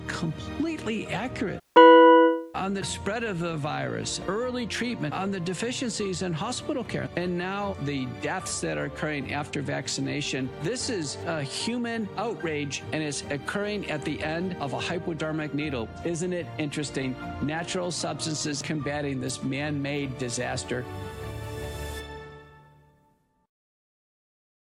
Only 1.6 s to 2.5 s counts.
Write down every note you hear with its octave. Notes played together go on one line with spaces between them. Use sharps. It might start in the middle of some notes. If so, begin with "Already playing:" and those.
E4 B4 B5